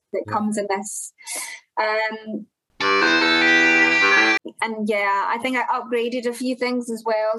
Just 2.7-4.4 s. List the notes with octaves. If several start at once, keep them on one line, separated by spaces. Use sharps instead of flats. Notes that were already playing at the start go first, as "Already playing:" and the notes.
G2 D5
E2 C5
E2 A4
G4
G2
C3
A2